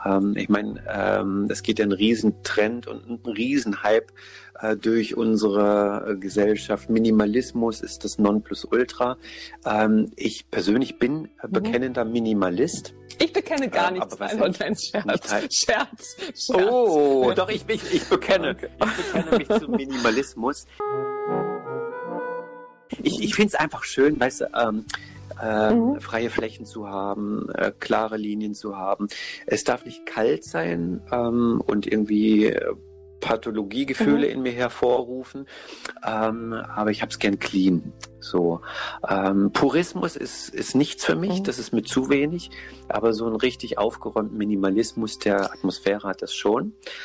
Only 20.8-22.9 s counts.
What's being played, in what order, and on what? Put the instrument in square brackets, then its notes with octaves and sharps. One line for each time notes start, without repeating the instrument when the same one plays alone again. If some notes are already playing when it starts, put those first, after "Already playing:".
Already playing: [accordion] G#4
C3
D#3 F#3 B3
C3 A#4
B4
F3 A#3 D4
B4